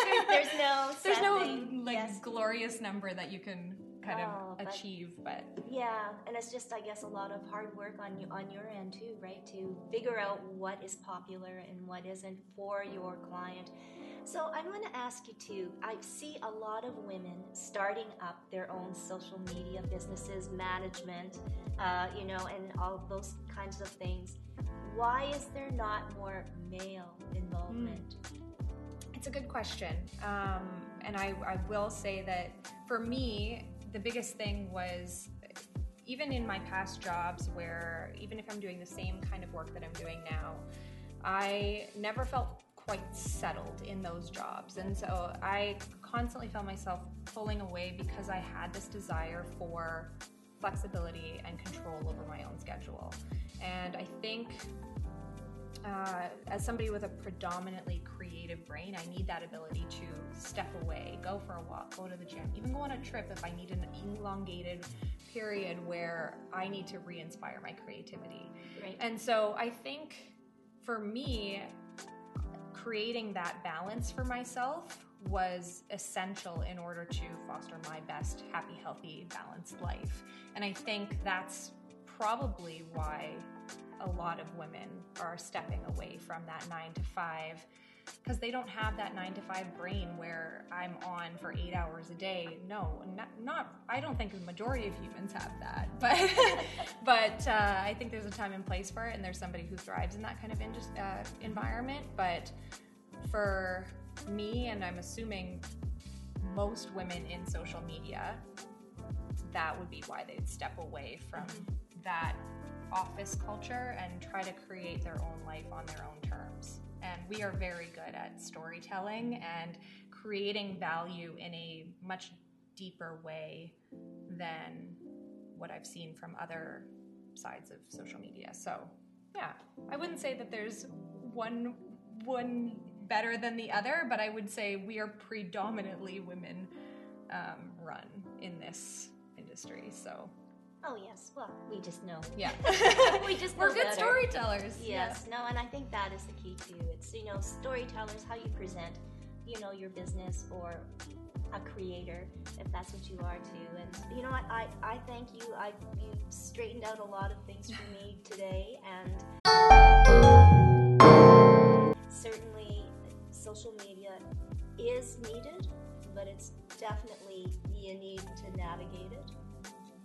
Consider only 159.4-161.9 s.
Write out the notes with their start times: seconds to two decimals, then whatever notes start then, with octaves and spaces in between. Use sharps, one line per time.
159.45 F#4 A4
159.70 F1 G5
160.05 A#1 C5
160.23 F2 G#5
160.52 B2
161.00 F#2 C3 D#3 A3 C6